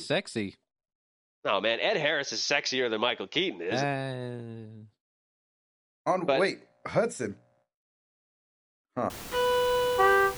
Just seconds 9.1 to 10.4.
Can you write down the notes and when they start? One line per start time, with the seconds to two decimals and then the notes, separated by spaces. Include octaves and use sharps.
9.32 B4
9.99 G4